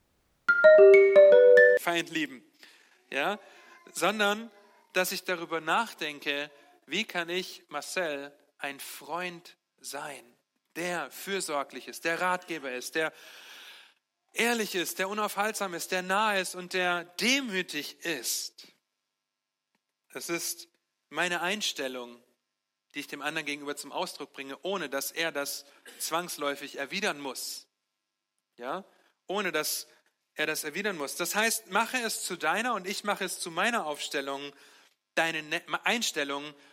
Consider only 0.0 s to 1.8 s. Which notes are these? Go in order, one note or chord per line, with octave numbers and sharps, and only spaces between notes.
F6
D#5
G4
C#7
D5
B4
A6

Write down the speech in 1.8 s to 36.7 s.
Feind lieben, ja, sondern dass ich darüber nachdenke, wie kann ich Marcel ein Freund sein, der fürsorglich ist, der Ratgeber ist, der ehrlich ist, der unaufhaltsam ist, der nah ist und der demütig ist. Das ist meine Einstellung, die ich dem anderen gegenüber zum Ausdruck bringe, ohne dass er das zwangsläufig erwidern muss. Ja? Ohne dass er das erwidern muss. Das heißt, mache es zu deiner und ich mache es zu meiner Aufstellung, deine ne-, Einstellung,